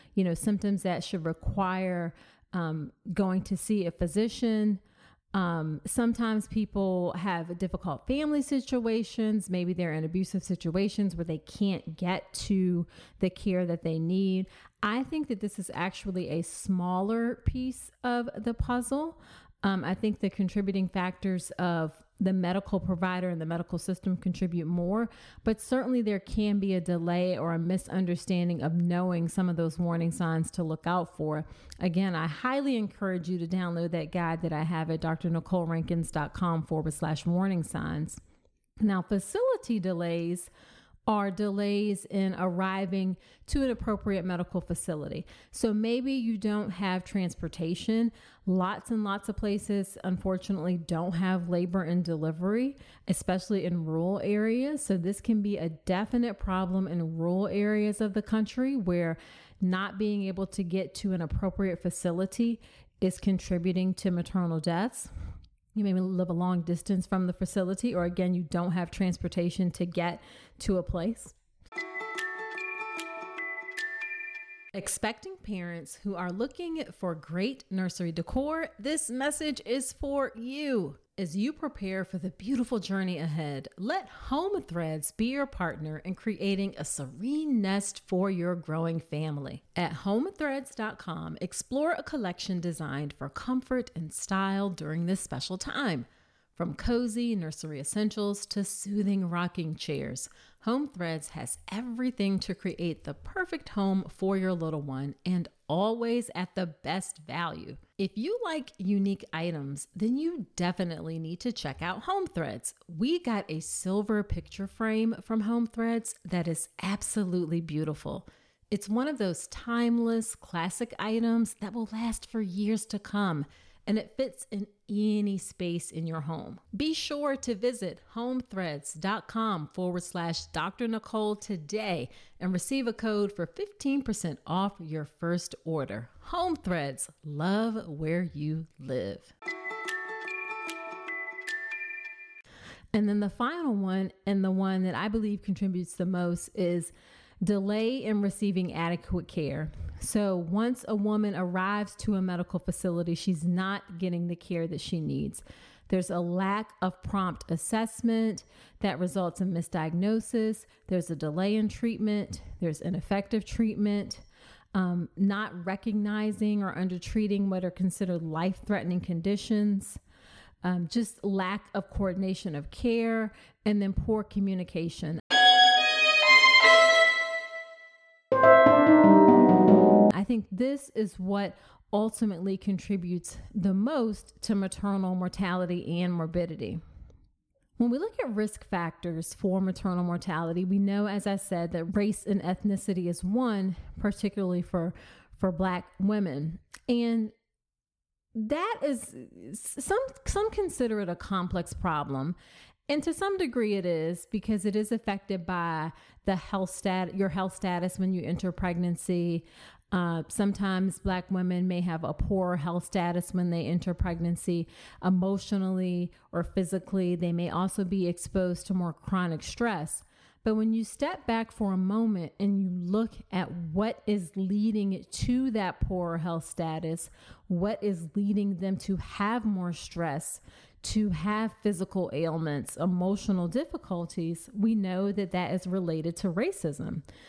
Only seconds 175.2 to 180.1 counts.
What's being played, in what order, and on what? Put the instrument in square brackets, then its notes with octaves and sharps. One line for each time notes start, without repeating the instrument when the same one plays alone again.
[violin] F#5 G#6
D#5
C6
E5 B6
[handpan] C5
E5
D4
D#4
G3
B3
F#3
G#3